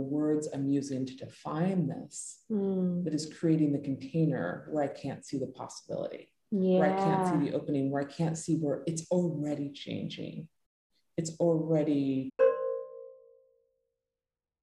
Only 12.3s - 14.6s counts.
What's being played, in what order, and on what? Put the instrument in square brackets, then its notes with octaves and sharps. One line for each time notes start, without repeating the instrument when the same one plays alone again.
[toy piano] A#4 C5 D5 C6